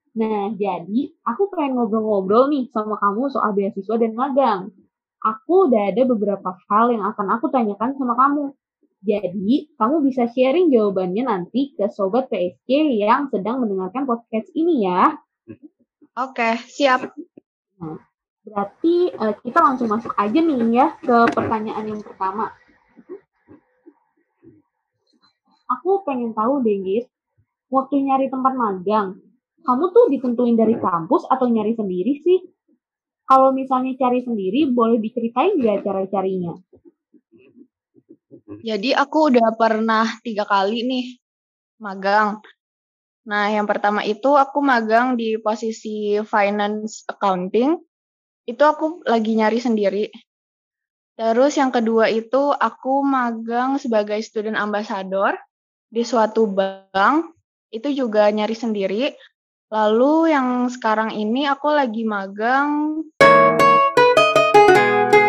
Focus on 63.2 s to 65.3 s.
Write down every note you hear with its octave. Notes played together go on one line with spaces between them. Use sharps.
G#2 E3 A#3 C#5
C#5
B4
D#5
D#5
G#4
F#4
B2 G#3 B3 G#4
G#4